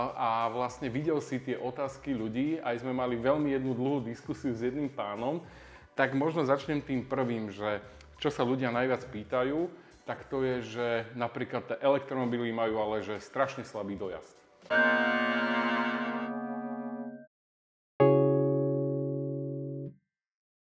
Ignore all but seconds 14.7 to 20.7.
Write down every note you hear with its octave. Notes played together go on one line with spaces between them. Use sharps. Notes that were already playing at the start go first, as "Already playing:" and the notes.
A#2 C#3 A#3 B3 D#5 F#6 G6
C#3 C#4 E4 F#4 G#4 C#5